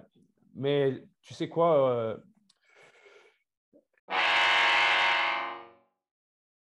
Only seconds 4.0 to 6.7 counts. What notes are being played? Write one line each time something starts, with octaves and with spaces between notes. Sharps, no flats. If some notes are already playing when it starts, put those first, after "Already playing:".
F#2 A#2 E3 F#3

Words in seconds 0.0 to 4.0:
mais tu sais quoi,